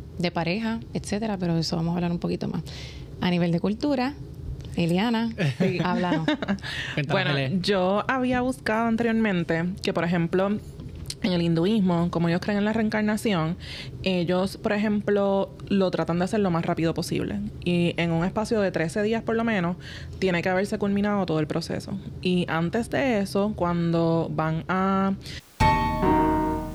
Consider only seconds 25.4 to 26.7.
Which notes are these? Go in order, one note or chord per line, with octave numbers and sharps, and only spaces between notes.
E1 D#2 C3 D#5 A5 C#6
F#2 D#3